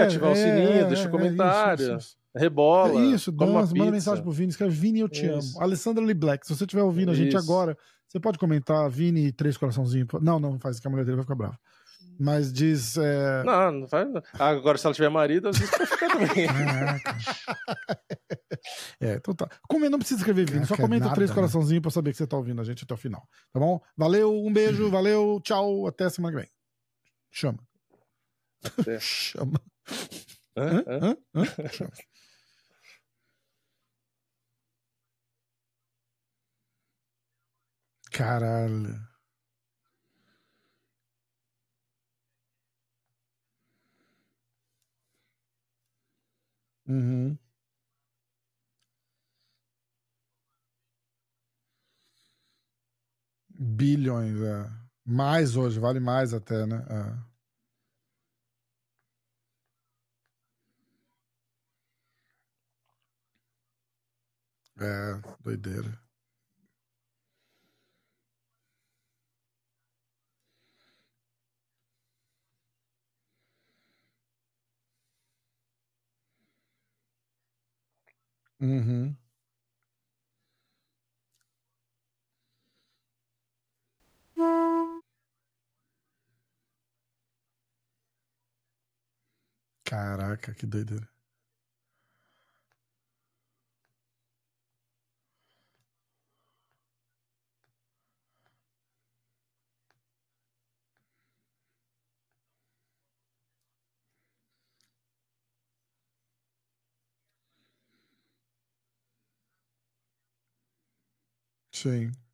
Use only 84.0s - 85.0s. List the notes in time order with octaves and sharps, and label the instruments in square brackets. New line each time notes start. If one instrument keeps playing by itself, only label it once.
[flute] E4